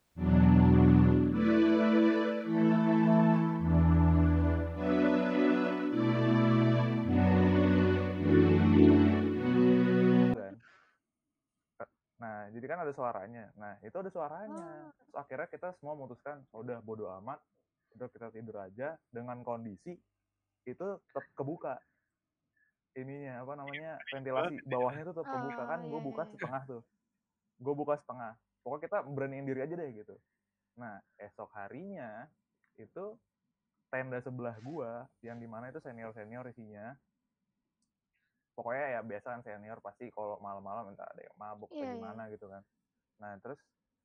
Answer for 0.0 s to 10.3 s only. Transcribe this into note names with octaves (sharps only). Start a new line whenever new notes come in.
E2 B2 F#3 D4
A3 E4 B4 D5
E3 A3 E4 A4
E2 E3 D4
F#3 B3 D4 B4 E5
B2 A3 E4 D5
F#2 F#3 B3 D4 F#4
F#2 E3 A3 D4 F#4
B2 F#3 B3 F#4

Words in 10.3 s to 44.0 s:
kan. Nah jadi kan ada suaranya. Nah itu ada suaranya. Oh. Terus akhirnya kita semua memutuskan "Oh, udah bodo amat. Udah kita tidur aja. Dengan kondisi itu tetap kebuka. Ininya apa namanya ventilasi. Bawahnya tuh tetap kebuka. Oh, kan gue iya, buka iya. setengah tuh. Gue buka setengah. Pokoknya kita beraniin diri aja deh gitu nah esok harinya itu tenda sebelah gua yang di mana itu senior senior isinya. Pokoknya ya biasa kan senior pasti kalau malam-malam entah ada yang mabuk Iya, atau iya. gimana gitu kan. Nah terus